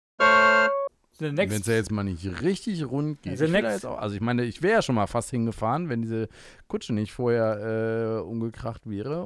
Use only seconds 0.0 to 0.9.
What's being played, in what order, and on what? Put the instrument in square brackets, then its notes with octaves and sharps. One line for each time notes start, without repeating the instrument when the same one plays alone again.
[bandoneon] A3 C5 F6 [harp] C#5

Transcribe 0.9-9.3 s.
Wenn es ja jetzt mal nicht richtig rund geht. Ich auch, also ich meine, ich wäre ja schon mal fast hingefahren, wenn diese Kutsche nicht vorher äh, umgekracht wäre.